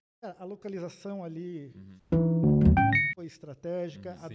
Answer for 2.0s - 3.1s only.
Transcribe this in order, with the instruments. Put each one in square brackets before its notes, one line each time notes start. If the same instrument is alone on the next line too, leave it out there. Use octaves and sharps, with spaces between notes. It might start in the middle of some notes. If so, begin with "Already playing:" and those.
[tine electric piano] E3 [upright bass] D4 D#4
[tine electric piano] D2
[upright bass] D#2 F#3
[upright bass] A2 C#4 [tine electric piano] G5
[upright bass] D3 [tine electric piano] A#6 C#7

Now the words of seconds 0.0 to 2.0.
Cara, a localização ali Uhum.